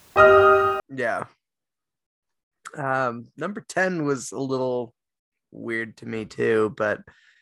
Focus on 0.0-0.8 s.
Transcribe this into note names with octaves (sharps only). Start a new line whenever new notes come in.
G4 D#5 D#6 F6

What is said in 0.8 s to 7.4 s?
Yeah. Um, number 10 was a little weird to me too, but